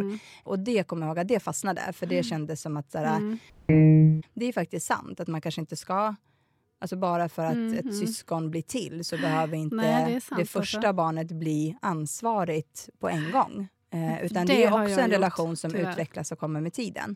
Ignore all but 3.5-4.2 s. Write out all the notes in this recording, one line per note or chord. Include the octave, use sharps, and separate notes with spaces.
D#3